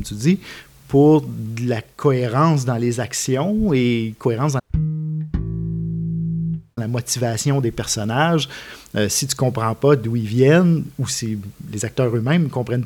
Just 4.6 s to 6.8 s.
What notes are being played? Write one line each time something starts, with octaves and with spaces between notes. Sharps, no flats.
D#3
A1 E3